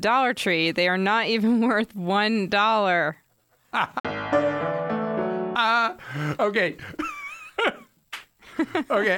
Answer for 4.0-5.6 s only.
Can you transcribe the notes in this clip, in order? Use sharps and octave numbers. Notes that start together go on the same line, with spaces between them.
G#1
D3 D5
E3
A3
F#3